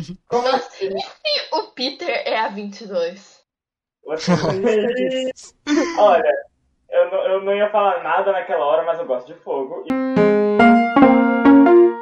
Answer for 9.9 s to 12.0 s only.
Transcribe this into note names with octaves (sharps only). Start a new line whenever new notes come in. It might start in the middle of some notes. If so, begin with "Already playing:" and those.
Already playing: C4
G#3
A#3 F5
C#4
A#3 C4
C#4 A#4
F4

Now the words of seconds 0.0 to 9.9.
Como assim? o Peter é a 22? Você- É isso que eu disse. Olha, eu não, eu não ia falar nada naquela hora, mas eu gosto de fogo e